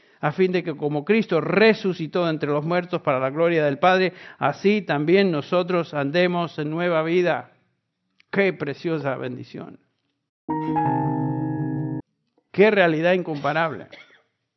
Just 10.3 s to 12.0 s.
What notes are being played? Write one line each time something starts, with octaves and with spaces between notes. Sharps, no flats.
D#3 A#5
D#3
G#5
C3 A5
C3
C3
D#3
C3
C3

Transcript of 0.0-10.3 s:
a fin de que como Cristo resucitó entre los muertos para la gloria del Padre, así también nosotros andemos en nueva vida. Qué preciosa bendición.